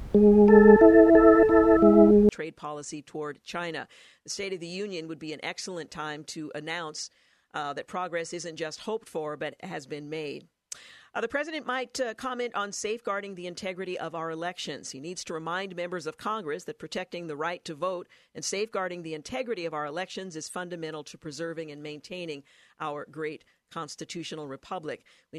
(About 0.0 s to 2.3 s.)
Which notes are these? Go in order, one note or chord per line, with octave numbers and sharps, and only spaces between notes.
G#3
A4
E4
A4
E4
G#3